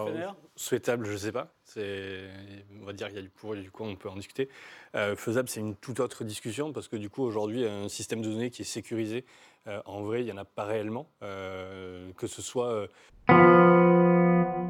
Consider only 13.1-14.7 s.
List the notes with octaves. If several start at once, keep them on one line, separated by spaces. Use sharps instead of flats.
F3 B3